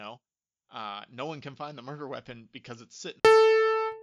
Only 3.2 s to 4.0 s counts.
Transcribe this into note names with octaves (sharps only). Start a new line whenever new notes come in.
A4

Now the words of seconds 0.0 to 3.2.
know? Uh, no one can find the murder weapon because it's sitting